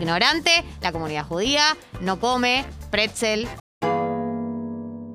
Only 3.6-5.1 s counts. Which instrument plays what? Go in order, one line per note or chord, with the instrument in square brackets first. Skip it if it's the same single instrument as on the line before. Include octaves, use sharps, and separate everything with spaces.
[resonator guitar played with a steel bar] E2 G#4 B4 [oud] G2 A#3 F5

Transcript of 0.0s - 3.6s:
Ignorante, la comunidad judía, no come pretzel.